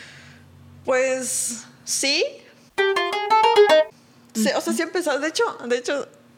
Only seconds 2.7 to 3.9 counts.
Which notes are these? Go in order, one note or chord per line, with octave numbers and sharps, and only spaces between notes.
G4
F4
G#4
A4
A#4
G#4
D#4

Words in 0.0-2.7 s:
Pues sí,